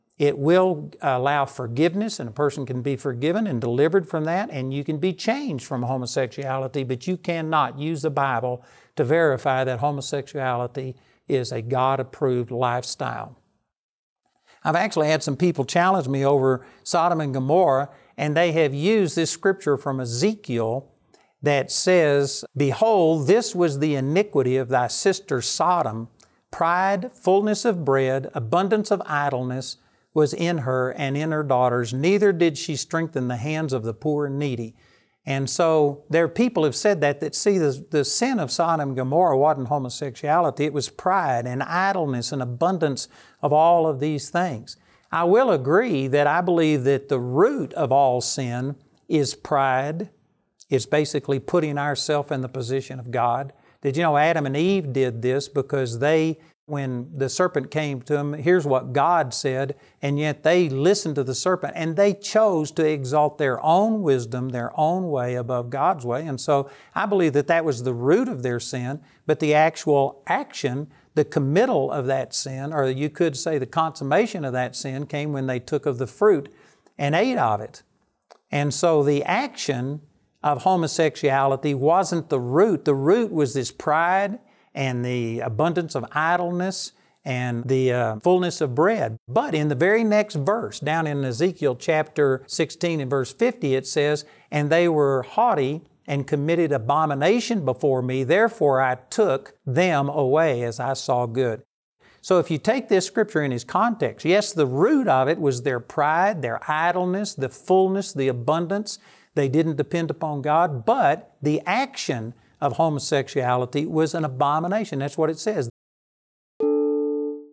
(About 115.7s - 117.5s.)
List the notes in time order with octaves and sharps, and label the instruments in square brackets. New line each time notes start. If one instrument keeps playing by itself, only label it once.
[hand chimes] D4 A4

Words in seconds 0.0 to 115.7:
It will allow forgiveness, and a person can be forgiven and delivered from that, and you can be changed from homosexuality, but you cannot use the Bible to verify that homosexuality is a God approved lifestyle. I've actually had some people challenge me over Sodom and Gomorrah, and they have used this scripture from Ezekiel that says, Behold, this was the iniquity of thy sister Sodom. Pride, fullness of bread, abundance of idleness was in her and in her daughters. Neither did she strengthen the hands of the poor and needy. And so there are people have said that that see the, the sin of Sodom and Gomorrah wasn't homosexuality, it was pride and idleness and abundance of all of these things. I will agree that I believe that the root of all sin is pride, it's basically putting ourselves in the position of God. Did you know Adam and Eve did this because they, when the serpent came to them, here's what God said, and yet they listened to the serpent and they chose to exalt their own wisdom, their own way above God's way. And so I believe that that was the root of their sin, but the actual action, the committal of that sin, or you could say the consummation of that sin, came when they took of the fruit and ate of it. And so the action of homosexuality wasn't the root. The root was this pride and the abundance of idleness and the uh, fullness of bread. But in the very next verse, down in Ezekiel chapter 16 and verse 50, it says, And they were haughty and committed abomination before me, therefore I took them away as I saw good. So if you take this scripture in its context, yes, the root of it was their pride, their idleness, the fullness, the abundance, they didn't depend upon God, but the action of homosexuality was an abomination. That's what it says.